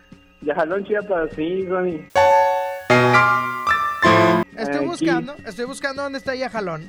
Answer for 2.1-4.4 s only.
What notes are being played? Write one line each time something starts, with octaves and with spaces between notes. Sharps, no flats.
C#5 F#5 A5
B2 D#5 G#5 C7
C6 D6 F6 B6 D7
D6 E6 A6
A2 F3 E4 C6 A6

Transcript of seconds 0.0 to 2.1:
Yajalón, Chiapas, sí, Sony.